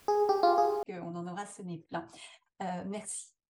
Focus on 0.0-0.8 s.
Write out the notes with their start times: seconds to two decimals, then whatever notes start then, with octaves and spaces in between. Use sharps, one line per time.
0.08 G#4
0.29 G4
0.43 F4
0.58 G#4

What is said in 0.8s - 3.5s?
qu'on en aura semé plein. merci,